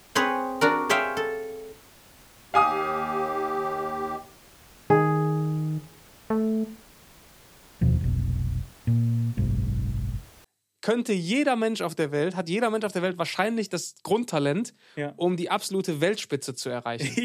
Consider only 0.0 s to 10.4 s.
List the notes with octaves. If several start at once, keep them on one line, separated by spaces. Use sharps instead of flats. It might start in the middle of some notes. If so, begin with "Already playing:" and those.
C4 G#4 B4 C#5
D4 F#4 A#4
G#4 C5 C#5 E5 F5 G5
A4
D#2 G4 F5 G#5 D#6
D#3 G#4
A3
F1 D#2 B2 F3
F1 B1
A#2
F#1 B1 G#2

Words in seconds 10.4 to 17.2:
Könnte jeder Mensch auf der Welt, hat jeder Mensch auf der Welt wahrscheinlich das Grundtalent, Ja. um die absolute Weltspitze zu erreichen.